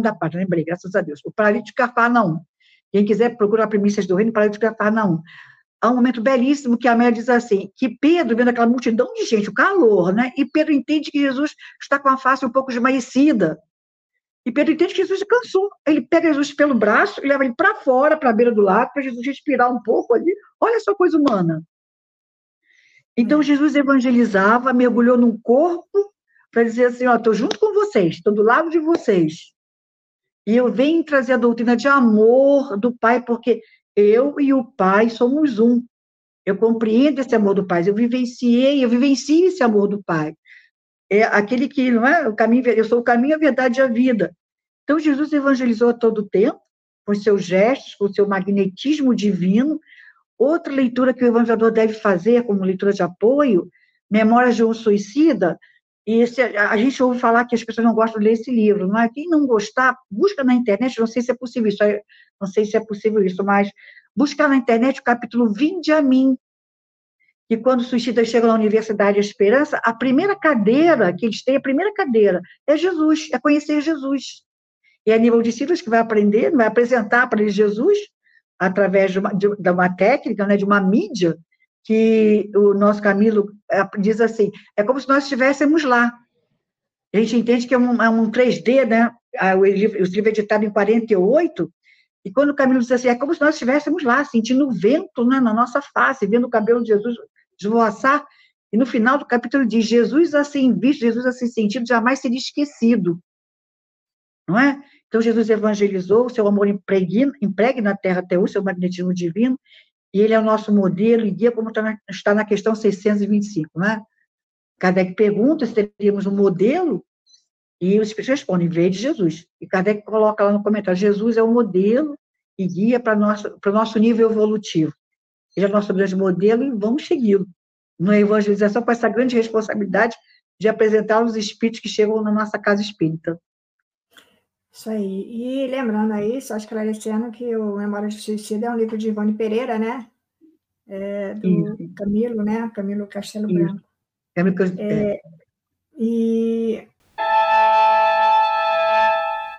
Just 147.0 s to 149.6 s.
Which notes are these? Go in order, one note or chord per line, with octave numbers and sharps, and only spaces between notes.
E5 G#5 A5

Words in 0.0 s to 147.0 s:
da página, lembrei, graças a Deus. O paralítico Cafarnaum. Quem quiser procurar Primícias do Reino, paralítico Cafarnaum há um momento belíssimo que a Amélia diz assim, que Pedro, vendo aquela multidão de gente, o calor, né? E Pedro entende que Jesus está com a face um pouco esmaecida. E Pedro entende que Jesus cansou. Ele pega Jesus pelo braço e leva ele para fora, para a beira do lago, para Jesus respirar um pouco ali. Olha só coisa humana. Então é. Jesus evangelizava, mergulhou num corpo para dizer assim, ó, estou junto com vocês, estou do lado de vocês. E eu venho trazer a doutrina de amor do Pai, porque eu e o Pai somos um. Eu compreendo esse amor do Pai, eu vivenciei, eu vivencio esse amor do Pai. É aquele que, não é, o caminho, eu sou o caminho, a verdade e a vida. Então, Jesus evangelizou a todo tempo, com seus gestos, com seu magnetismo divino. Outra leitura que o evangelizador deve fazer, como leitura de apoio, Memórias de um Suicida, e esse, a gente ouve falar que as pessoas não gostam de ler esse livro, é? Quem não gostar, busca na internet, não sei se é possível isso, não sei se é possível isso, mas busca na internet o capítulo Vinde a mim, que quando os suicidas chegam na Universidade de Esperança, a primeira cadeira que eles têm, a primeira cadeira, é Jesus, é conhecer Jesus. E é nível de Silas que vai aprender, vai apresentar para eles Jesus, através de uma, de, de uma técnica, né, de uma mídia, que o nosso Camilo é, diz assim, é como se nós estivéssemos lá. A gente entende que é um, é um 3D, né? O livro, o livro é editado em 48, e quando o Camilo diz assim, é como se nós estivéssemos lá, sentindo o vento né, na nossa face, vendo o cabelo de Jesus esvoaçar, e no final do capítulo diz, Jesus assim visto, Jesus assim sentido, jamais seria esquecido. Não é? Então, Jesus evangelizou, o seu amor impregna, impregna na terra até o seu magnetismo divino, e ele é o nosso modelo e guia, como está na, questão 625, né? Kardec pergunta se teríamos um modelo, e os espíritos respondem, veio de Jesus. E Kardec coloca lá no comentário, Jesus é o modelo e guia para o nosso, para nosso nível evolutivo. Ele é o nosso grande modelo e vamos segui-lo. Na evangelização, com essa grande responsabilidade de apresentar os espíritos que chegam na nossa casa espírita. Isso aí. E lembrando aí, só esclarecendo que o Memória de Suicida é um livro de Ivone Pereira, né? É, do Isso. Camilo, né? Camilo Castelo Isso. Branco. Camilo é, E